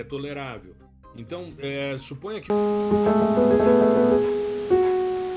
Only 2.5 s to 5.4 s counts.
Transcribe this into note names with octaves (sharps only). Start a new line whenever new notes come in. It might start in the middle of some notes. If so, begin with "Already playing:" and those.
Already playing: G#3
G#3
A3
A3
B3
G#4
A3
B3
A3
B3
G#4
F#4